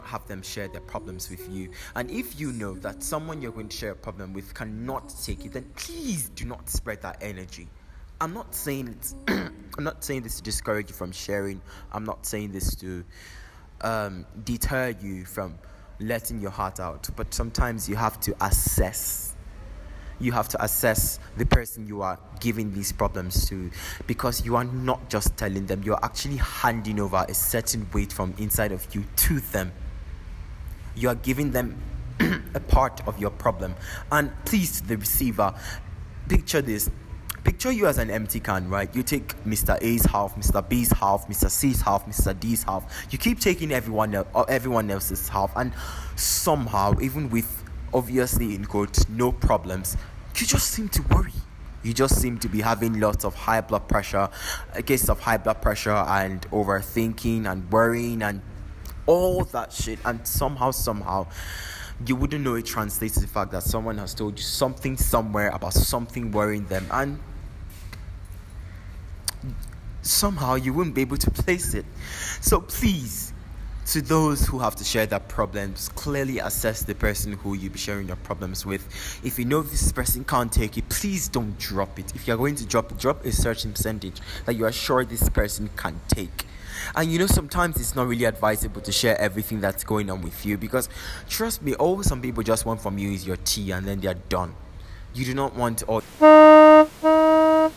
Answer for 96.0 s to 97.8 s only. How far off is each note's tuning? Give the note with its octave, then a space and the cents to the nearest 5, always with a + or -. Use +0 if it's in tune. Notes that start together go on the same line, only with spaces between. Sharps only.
D#4 -15
D#4 +25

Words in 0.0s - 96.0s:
have them share their problems with you. And if you know that someone you're going to share a problem with cannot take it, then please do not spread that energy. I'm not saying it's I'm not saying this to discourage you from sharing. I'm not saying this to um, deter you from letting your heart out, but sometimes you have to assess. You have to assess the person you are giving these problems to because you are not just telling them, you are actually handing over a certain weight from inside of you to them. You are giving them a part of your problem. And please, the receiver, picture this picture you as an empty can, right? You take Mr. A's half, Mr. B's half, Mr. C's half, Mr. D's half. You keep taking everyone else, or uh, everyone else's half, and somehow, even with obviously in quotes no problems, you just seem to worry. You just seem to be having lots of high blood pressure, a case of high blood pressure and overthinking and worrying and all that shit. And somehow, somehow, you wouldn't know it translates to the fact that someone has told you something somewhere about something worrying them, and somehow you wouldn't be able to place it. So please, to those who have to share their problems, clearly assess the person who you'll be sharing your problems with. If you know this person can't take it, please don't drop it. If you're going to drop it, drop a certain percentage that you are sure this person can take. And you know, sometimes it's not really advisable to share everything that's going on with you because, trust me, all some people just want from you is your tea and then they're done. You do not want all